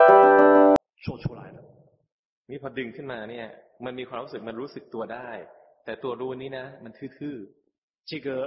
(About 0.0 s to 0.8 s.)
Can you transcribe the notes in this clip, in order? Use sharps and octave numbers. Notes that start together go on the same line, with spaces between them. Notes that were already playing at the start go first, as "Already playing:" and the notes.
Already playing: B4 D5 E5 G5
G3
D4
D4
D4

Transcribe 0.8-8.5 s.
做出来的。นี่พอดึงขึ้นมาเนี่ยมันมีความรู้สึกมันรู้สึกตัวได้แต่ตัวรู้นี้นะมันทื่อๆ这个